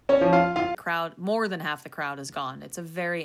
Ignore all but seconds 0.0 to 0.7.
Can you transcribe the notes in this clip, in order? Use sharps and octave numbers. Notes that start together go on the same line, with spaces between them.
C#4 C#5
F3
F4 F5
F4 F5